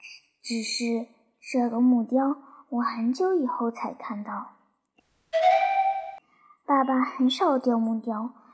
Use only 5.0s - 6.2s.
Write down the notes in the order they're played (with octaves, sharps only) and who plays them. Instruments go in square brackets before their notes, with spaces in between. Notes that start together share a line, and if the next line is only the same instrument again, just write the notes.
[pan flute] E5
F#5
G5